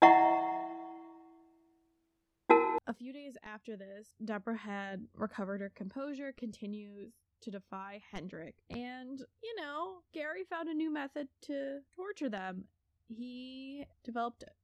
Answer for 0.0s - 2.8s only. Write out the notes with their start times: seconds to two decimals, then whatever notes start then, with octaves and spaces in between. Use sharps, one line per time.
0.02 E4 D#5 E5 F#5 A#5 C#6
2.49 E4 F#4 A#4 A5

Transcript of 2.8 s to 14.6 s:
A few days after this, Deborah had recovered her composure, continues to defy Heidnik. And, you know, Gary found a new method to torture them. He developed